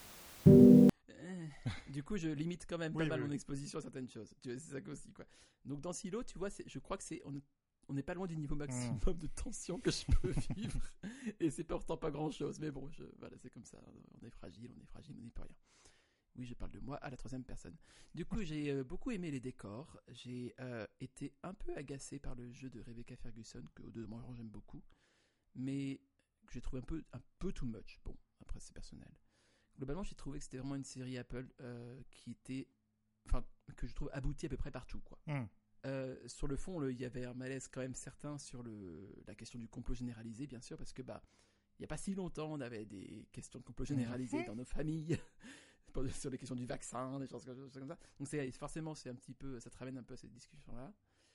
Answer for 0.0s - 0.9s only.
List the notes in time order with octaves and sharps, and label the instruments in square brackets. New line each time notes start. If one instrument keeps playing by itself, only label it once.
[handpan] D#3 G3 B3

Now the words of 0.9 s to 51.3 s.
Euh, du coup, je limite quand même pas mal mon exposition à certaines choses. C'est ça aussi, quoi. Donc dans Silo, tu vois, je crois que c'est on n'est pas loin du niveau maximum hmm. de tension que je peux vivre. et c'est pourtant pas grand chose. Mais bon, je, voilà, c'est comme ça. On est fragile, on est fragile, on n'est pas rien. Oui, je parle de moi à la troisième personne. Du coup, j'ai euh, beaucoup aimé les décors. J'ai euh, été un peu agacé par le jeu de Rebecca Ferguson, que au demeurant j'aime beaucoup, mais que j'ai trouvé un peu, un peu too much. Bon, après c'est personnel. Globalement, j'ai trouvé que c'était vraiment une série Apple euh, qui était, enfin, que je trouve aboutie à peu près partout, quoi. Hmm. Euh, sur le fond, il y avait un malaise quand même certain sur le, la question du complot généralisé, bien sûr, parce que bah, il n'y a pas si longtemps, on avait des questions de complot généralisé dans nos familles, sur les questions du vaccin, des choses comme ça. Donc c'est forcément, c'est un petit peu, ça te ramène un peu à cette discussion-là.